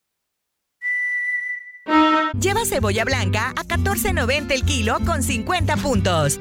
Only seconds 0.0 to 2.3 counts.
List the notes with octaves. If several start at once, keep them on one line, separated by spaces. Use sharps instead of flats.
B6
D#4 E6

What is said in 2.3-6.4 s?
Lleva cebolla blanca a 14.90 el kilo con 50 puntos.